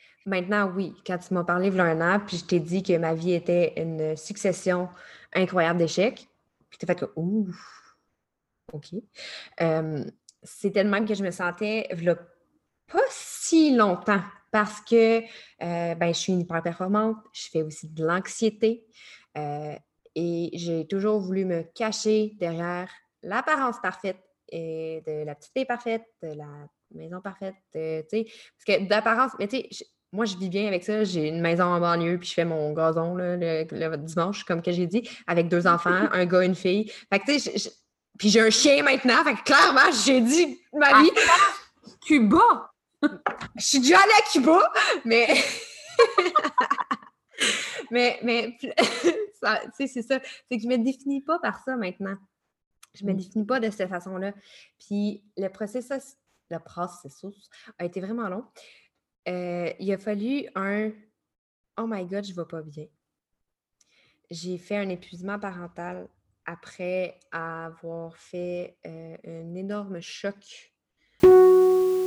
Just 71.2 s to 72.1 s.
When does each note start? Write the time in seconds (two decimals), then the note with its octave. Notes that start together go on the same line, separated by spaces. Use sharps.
71.23 F#4